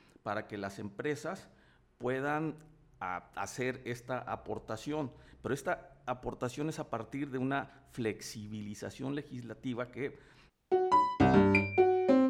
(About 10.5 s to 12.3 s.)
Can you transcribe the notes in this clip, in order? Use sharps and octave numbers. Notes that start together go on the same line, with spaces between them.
F#4
B5
C2
G2
D7
F#4
C4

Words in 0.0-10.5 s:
para que las empresas puedan a hacer esta aportación, pero esta aportación es a partir de una flexibilización legislativa que